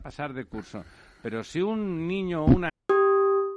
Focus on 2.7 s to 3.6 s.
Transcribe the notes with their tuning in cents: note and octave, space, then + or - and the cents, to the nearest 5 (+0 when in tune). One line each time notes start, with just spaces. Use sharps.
G4 +0 D#6 +0